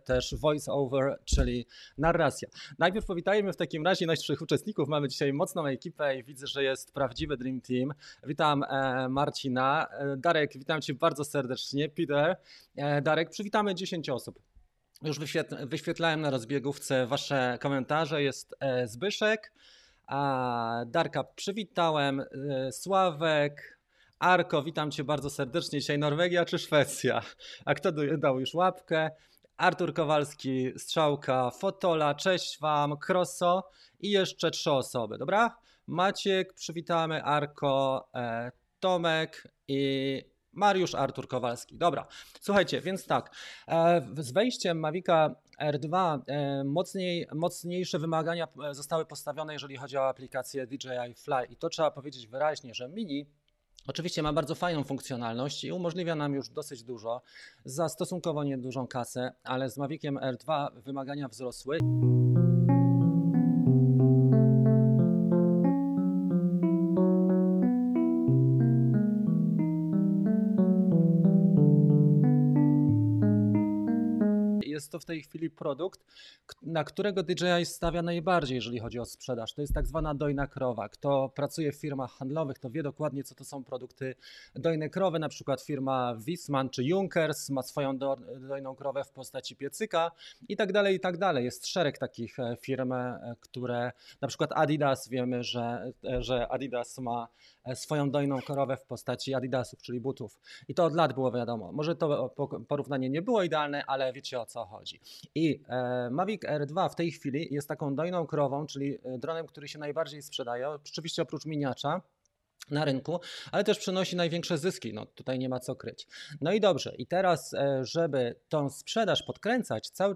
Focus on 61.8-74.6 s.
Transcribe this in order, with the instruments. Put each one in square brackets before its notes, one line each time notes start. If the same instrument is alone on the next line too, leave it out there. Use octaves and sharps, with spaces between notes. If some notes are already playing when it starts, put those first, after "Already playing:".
Already playing: [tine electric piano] B2 D#4
B2
F3
C#4
E3
B3
C3
C3
A3
A3
F3
F3
C#4
F#3
F3
E4
F#3
F#3
B3
E4
C3
A#3
G#3
E3
D#4
G3
A3
F#3
E3
G3
D3
D3
B3
D4
A2
G#3
D#4
A#3
G#3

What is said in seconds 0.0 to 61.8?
też voice over, czyli narracja. Najpierw powitajmy w takim razie naszych uczestników. Mamy dzisiaj mocną ekipę i widzę, że jest prawdziwy Dream Team. Witam e, Marcina. E, Darek, witam Cię bardzo serdecznie. Peter, e, Darek, przywitamy 10 osób. Już wyświetlałem na rozbiegówce Wasze komentarze. Jest Zbyszek, Darka przywitałem, Sławek, Arko, witam Cię bardzo serdecznie. Dzisiaj Norwegia czy Szwecja? A kto dał już łapkę? Artur Kowalski, Strzałka, Fotola, cześć Wam, Kroso i jeszcze trzy osoby, dobra? Maciek, przywitamy, Arko, e, Tomek i Mariusz Artur Kowalski. Dobra, słuchajcie, więc tak, e, z wejściem Mavica R2 e, mocniej, mocniejsze wymagania zostały postawione, jeżeli chodzi o aplikację DJI Fly i to trzeba powiedzieć wyraźnie, że Mini Oczywiście ma bardzo fajną funkcjonalność i umożliwia nam już dosyć dużo za stosunkowo niedużą kasę, ale z Maviciem R2 wymagania wzrosły